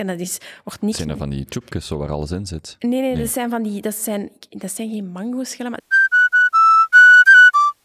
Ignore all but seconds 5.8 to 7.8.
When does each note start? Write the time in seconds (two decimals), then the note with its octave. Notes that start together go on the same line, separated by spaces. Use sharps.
5.92 G6
6.12 F#6
6.33 F#6
6.53 E6
6.93 F#6
7.26 G6
7.34 F#6
7.54 D6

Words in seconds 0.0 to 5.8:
En dat is, wordt niet... Zijn dat van die tjoepjes zo waar alles in zit? Nee, nee, nee, dat zijn van die, dat zijn, dat zijn geen mango schellen, maar